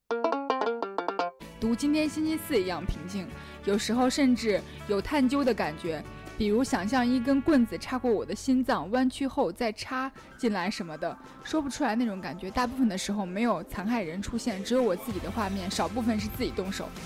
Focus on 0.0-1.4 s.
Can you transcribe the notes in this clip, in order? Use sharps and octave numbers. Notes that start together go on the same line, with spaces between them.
A#3
E4
C#4
C4
G#3
A#3
G3
F3
G3
F3